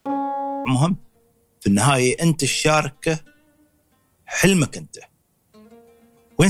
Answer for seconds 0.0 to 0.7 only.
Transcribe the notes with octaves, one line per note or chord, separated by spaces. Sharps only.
C#4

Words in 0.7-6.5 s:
مهم. في النهاية أنت الشاركه حلمك أنت. وين